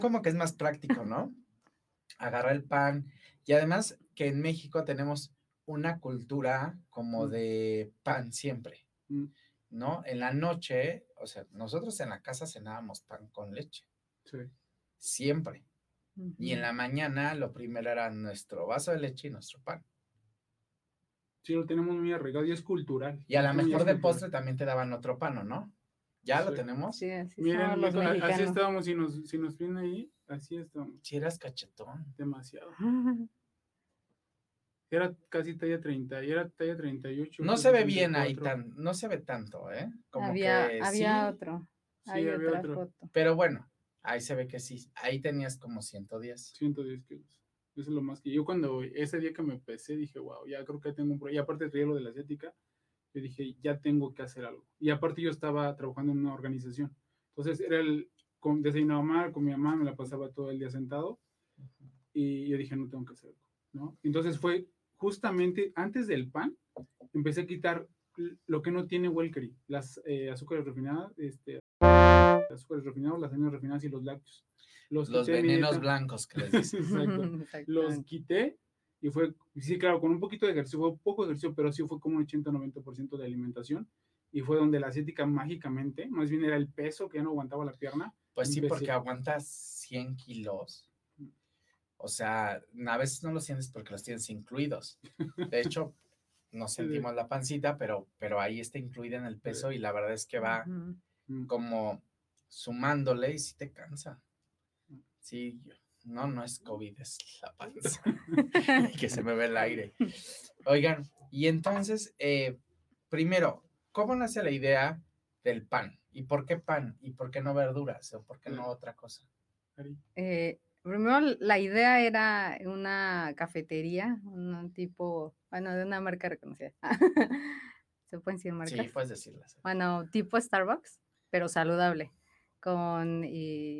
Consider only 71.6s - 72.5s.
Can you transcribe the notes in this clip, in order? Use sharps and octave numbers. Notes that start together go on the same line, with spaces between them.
E2 F3 D5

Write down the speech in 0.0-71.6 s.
ah, como que es más práctico, ¿no? Agarrar el pan. Y además que en México tenemos una cultura como Mm. de pan siempre, Mm, ¿no? En la noche, o sea, nosotros en la casa cenábamos pan con leche, Sí. Siempre. Y en la mañana lo primero era nuestro vaso de leche y nuestro pan. Sí, lo tenemos muy arraigado y es cultural. Y a lo mejor de cultural. postre también te daban otro pan, ¿o no? ¿Ya lo tenemos? Sí, así Miren, somos los a- así mexicanos. estábamos, si nos, si nos viene ahí, así estábamos, Si eras cachetón. demasiado. Era casi talla 30, y era talla 38. No se ve bien ahí 34. tan, no se ve tanto, ¿eh? Como había que había sí, otro. Sí, Hay había otra otro. foto. pero bueno, ahí se ve que sí. Ahí tenías como 110. 110 kilos. Eso es lo más que yo cuando ese día que me pesé dije, wow, ya creo que tengo un problema. Y aparte traía lo de la asiática, yo dije, ya tengo que hacer algo. Y aparte yo estaba trabajando en una organización. Entonces era el, con, desayunaba mal, con mi mamá, me la pasaba todo el día sentado. Y yo dije, no tengo que hacer algo, ¿no? Entonces fue justamente antes del pan, empecé a quitar lo que no tiene Welkery, las eh, azúcares refinadas, este,